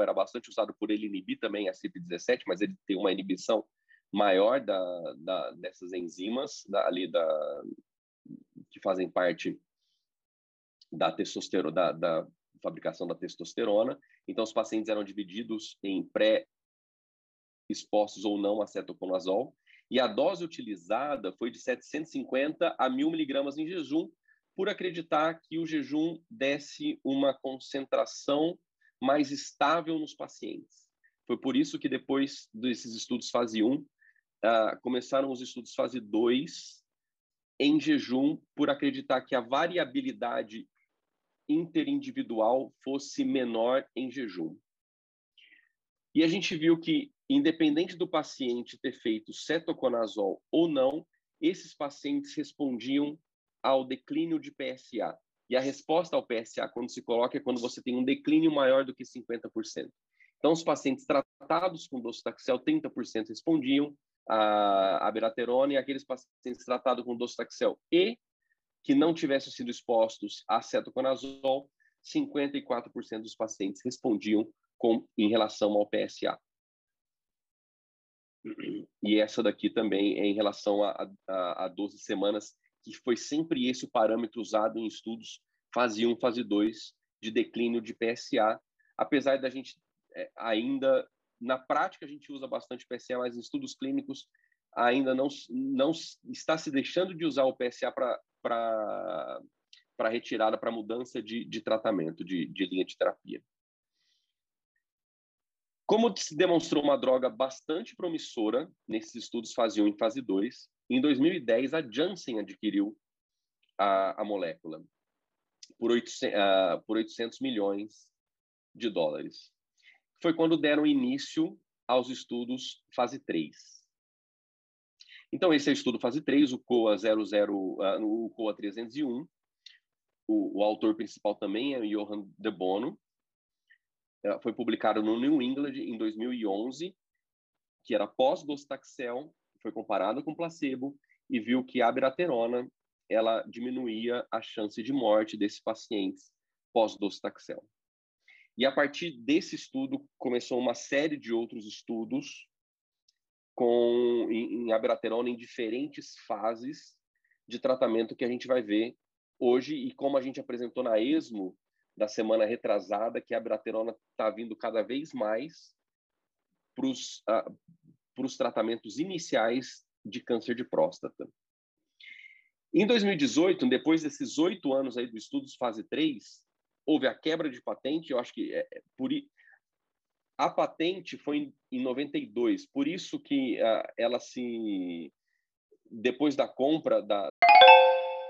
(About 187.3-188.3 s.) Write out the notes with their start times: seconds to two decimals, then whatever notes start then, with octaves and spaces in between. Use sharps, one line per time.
187.42 F5
187.49 G#5
187.55 F#5
187.61 C5
187.68 A5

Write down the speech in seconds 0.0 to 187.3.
era bastante usado por ele inibir também a CYP17, mas ele tem uma inibição maior da, da dessas enzimas da, ali da que fazem parte da testosterona, da, da fabricação da testosterona. Então, os pacientes eram divididos em pré-expostos ou não a cetoconazol. E a dose utilizada foi de 750 a 1.000 miligramas em jejum por acreditar que o jejum desse uma concentração mais estável nos pacientes. Foi por isso que depois desses estudos fase 1, uh, ah, começaram os estudos fase 2 em jejum, por acreditar que a variabilidade interindividual fosse menor em jejum. E a gente viu que, independente do paciente ter feito cetoconazol ou não, esses pacientes respondiam ao declínio de PSA. E a resposta ao PSA, quando se coloca, é quando você tem um declínio maior do que 50%. Então, os pacientes tratados com docetaxel, 30% respondiam a abiraterona, e aqueles pacientes tratados com docetaxel e que não tivessem sido expostos a cetoconazol, 54% dos pacientes respondiam com, em relação ao PSA. E essa daqui também é em relação a, a, a 12 semanas, que foi sempre esse o parâmetro usado em estudos fase 1, fase 2 de declínio de PSA, apesar da gente é, ainda, na prática, a gente usa bastante PSA, mas em estudos clínicos ainda não, não está se deixando de usar o PSA para retirada, para mudança de, de tratamento, de, de linha de terapia. Como se demonstrou uma droga bastante promissora nesses estudos fase 1 e fase 2, em 2010 a Janssen adquiriu a, a molécula por 800, uh, por 800 milhões de dólares. Foi quando deram início aos estudos fase 3. Então, esse é o estudo fase 3, o COA 00, uh, o COA 301. O, o autor principal também é o Johan de Bono, foi publicado no New England em 2011, que era pós-docetaxel, foi comparado com placebo e viu que a abiraterona ela diminuía a chance de morte desses pacientes pós-docetaxel. E a partir desse estudo começou uma série de outros estudos com em, em em diferentes fases de tratamento que a gente vai ver hoje e como a gente apresentou na ESMO da semana retrasada, que a abiraterona está vindo cada vez mais para os uh, tratamentos iniciais de câncer de próstata. Em 2018, depois desses oito anos aí do estudos fase 3, houve a quebra de patente, eu acho que é, é por a patente foi em, em 92, por isso que uh, ela se depois da compra da,